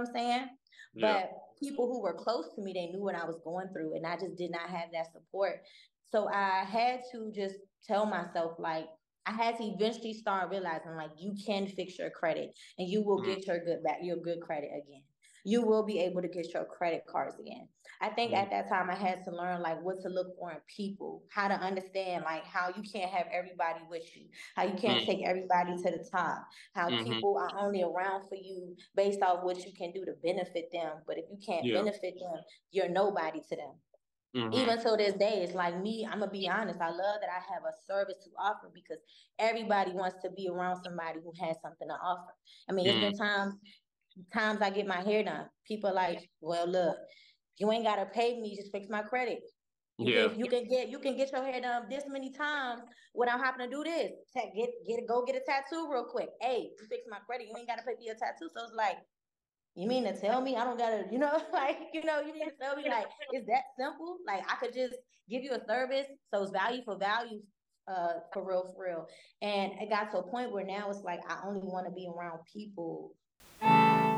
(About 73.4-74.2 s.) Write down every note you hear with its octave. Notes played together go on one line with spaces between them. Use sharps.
C#3 E3 G3 A3 A4